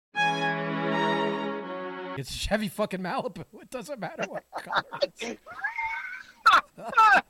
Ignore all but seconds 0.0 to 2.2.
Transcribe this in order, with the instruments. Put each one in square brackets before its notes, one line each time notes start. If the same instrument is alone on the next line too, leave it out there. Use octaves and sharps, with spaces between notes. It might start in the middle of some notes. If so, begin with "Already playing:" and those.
[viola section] E3 G#3 C#4 G#5
A#5
F#3 C#4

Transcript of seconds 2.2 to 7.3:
It's Chevy fucking Malibu. It doesn't matter what color.